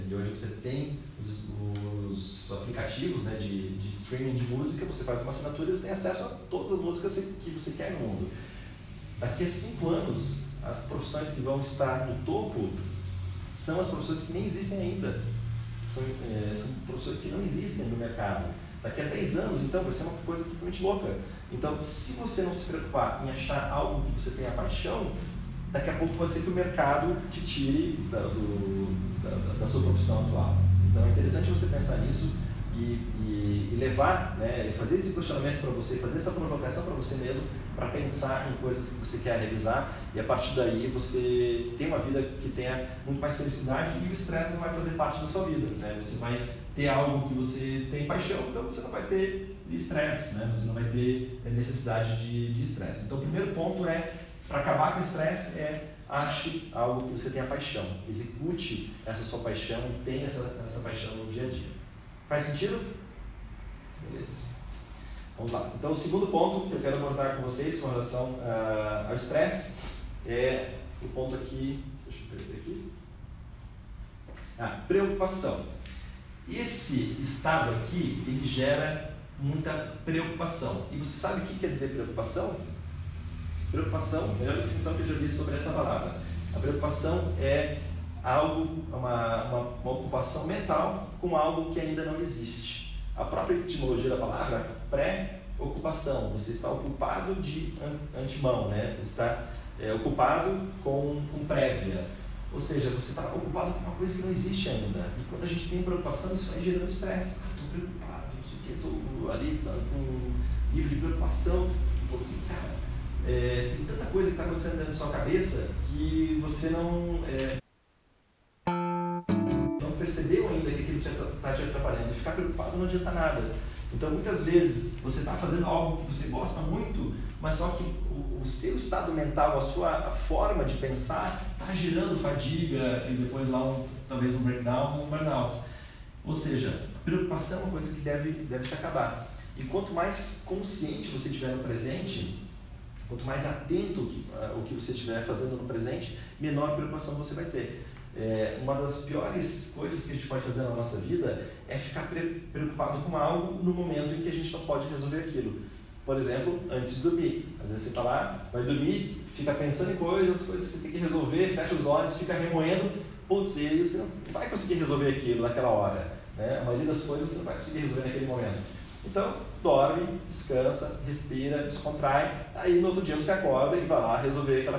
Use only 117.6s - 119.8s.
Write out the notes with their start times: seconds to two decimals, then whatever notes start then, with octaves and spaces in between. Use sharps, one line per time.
118.67 F3 A5 E6
119.29 G#2 F#3 G#3 D4 E4
119.46 C#2 B2 F#3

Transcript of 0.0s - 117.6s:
E hoje você tem os, os aplicativos né, de, de streaming de música, você faz uma assinatura e você tem acesso a todas as músicas que você quer no mundo. Daqui a cinco anos, as profissões que vão estar no topo são as profissões que nem existem ainda. São, é, são profissões que não existem no mercado. Daqui a 10 anos, então, vai ser uma coisa totalmente louca. Então, se você não se preocupar em achar algo que você tenha paixão, daqui a pouco pode ser que o mercado te tire da, do, da, da sua profissão atual. Então, é interessante você pensar nisso e, e, e levar, né, fazer esse questionamento para você, fazer essa provocação para você mesmo, para pensar em coisas que você quer realizar e a partir daí você ter uma vida que tenha muito mais felicidade e o estresse não vai fazer parte da sua vida. Né? Você vai ter algo que você tem paixão, então você não vai ter estresse, né? você não vai ter necessidade de estresse. Então, o primeiro ponto é, para acabar com o estresse, é ache algo que você tenha paixão, execute essa sua paixão, tenha essa, essa paixão no dia a dia. Faz sentido? Beleza. Vamos lá. Então, o segundo ponto que eu quero abordar com vocês com relação uh, ao estresse é o ponto aqui. Deixa eu perder aqui. Ah, preocupação. Esse estado aqui, ele gera muita preocupação. E você sabe o que quer dizer preocupação? Preocupação, é melhor definição que eu já vi sobre essa palavra. A preocupação é algo, uma, uma, uma, ocupação mental com algo que ainda não existe. A própria etimologia da palavra, pré-ocupação, você está ocupado de antemão, né? Você está é, ocupado com, com prévia. Ou seja, você está ocupado com uma coisa que não existe ainda. E quando a gente tem preocupação, isso vai gerando estresse. Ah, estou preocupado, não sei o que, estou ali com livro de preocupação. Pô, assim, cara, é, tem tanta coisa que está acontecendo dentro da sua cabeça que você não, é,